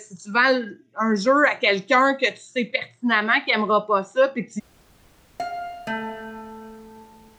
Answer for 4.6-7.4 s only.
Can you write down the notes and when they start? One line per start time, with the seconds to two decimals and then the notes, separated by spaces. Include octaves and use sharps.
5.40 F5
5.87 A3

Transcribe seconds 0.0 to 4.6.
Si tu vends un jeu à quelqu'un que tu sais pertinemment qu'il n'aimera pas ça, puis que tu